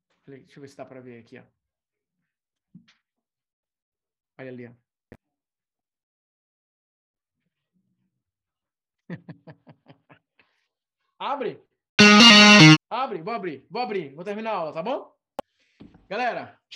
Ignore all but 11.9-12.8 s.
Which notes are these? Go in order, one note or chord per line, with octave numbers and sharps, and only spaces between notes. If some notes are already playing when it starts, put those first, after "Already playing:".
G#3
A#3
G#3
D#3